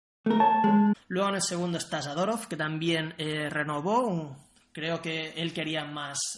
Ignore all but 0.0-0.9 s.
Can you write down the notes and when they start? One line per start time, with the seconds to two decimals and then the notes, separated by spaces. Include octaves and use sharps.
0.26 A3 A#4
0.40 C#5 A5
0.64 G#3